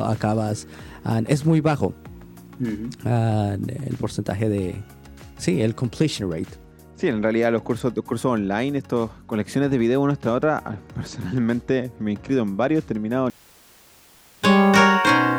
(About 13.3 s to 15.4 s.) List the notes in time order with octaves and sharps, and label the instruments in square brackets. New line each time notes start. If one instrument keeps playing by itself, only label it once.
[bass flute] G3 [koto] G#3 C#5
[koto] F#4 A#4 C#5
[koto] B2 C#4 C5 [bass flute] D#4